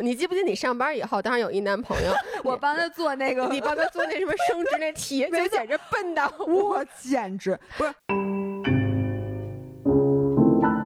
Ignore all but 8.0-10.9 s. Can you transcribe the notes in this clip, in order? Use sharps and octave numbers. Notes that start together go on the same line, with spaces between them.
G3 B5 E7
G#1 C3 A6 D7 F#7
C#2 C#3
D3 D#3 F3 A3 C4 E4
A5 B5 E6 F#6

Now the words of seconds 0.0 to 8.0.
你记不记得你上班以后，当时有一男朋友，我帮他做那个，你帮他做那什么升职那题，就简直笨到我简直不是。